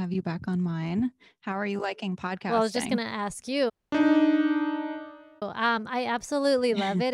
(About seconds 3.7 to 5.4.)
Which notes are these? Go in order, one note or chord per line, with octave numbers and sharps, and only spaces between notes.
D4 D#4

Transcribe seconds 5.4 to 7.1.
Um, I absolutely love it.